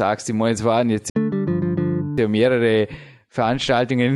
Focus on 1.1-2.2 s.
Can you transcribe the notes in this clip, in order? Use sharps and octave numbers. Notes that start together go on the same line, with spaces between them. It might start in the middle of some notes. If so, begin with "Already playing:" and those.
D3 A3
G3
G2 F3
F3
D3 F3